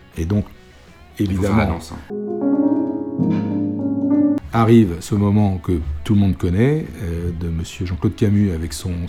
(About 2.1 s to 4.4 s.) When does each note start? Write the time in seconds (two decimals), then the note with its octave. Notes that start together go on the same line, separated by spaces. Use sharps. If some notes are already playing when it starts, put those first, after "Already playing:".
Already playing: G#3 F#4
2.27 F4
2.41 C#4
2.52 D4
2.62 D#4
2.73 E4
3.18 G#2 F3 A#3 D#4
3.50 D4
3.79 C#4
4.02 C#4
4.10 D4